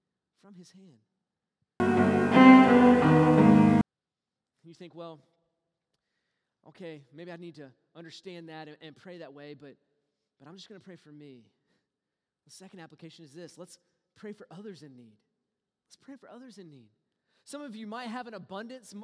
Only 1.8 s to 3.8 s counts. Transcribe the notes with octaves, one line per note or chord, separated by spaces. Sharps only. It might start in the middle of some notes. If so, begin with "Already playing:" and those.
Already playing: G1 G2 A#3 F#4
G1
G3 C4
E2 B3
D#3 B3
G#2 A#3